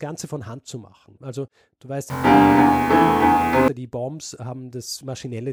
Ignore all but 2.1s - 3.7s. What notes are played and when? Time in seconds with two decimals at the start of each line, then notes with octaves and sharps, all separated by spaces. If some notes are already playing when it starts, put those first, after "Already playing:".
Already playing: F1
2.24 E2 D3 G3 A#3
2.56 E2
2.89 E3 A3
3.21 E2
3.53 C3